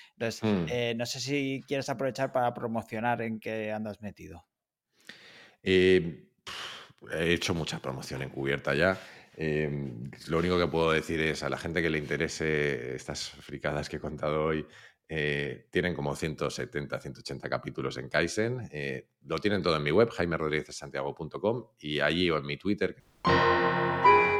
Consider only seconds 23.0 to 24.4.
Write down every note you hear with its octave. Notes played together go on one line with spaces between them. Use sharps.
F#1 F2 C6
G#4 B5 D7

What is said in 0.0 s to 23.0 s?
Entonces, hmm. eh, no sé si quieres aprovechar para promocionar en qué andas metido. Eh, he hecho mucha promoción encubierta ya. Em, lo único que puedo decir es a la gente que le interese estas fricadas que he contado hoy, eh, tienen como 170, 180 capítulos en Kaizen. Eh, lo tienen todo en mi web, jaimerodríguezsantiago.com, y allí o en mi Twitter, que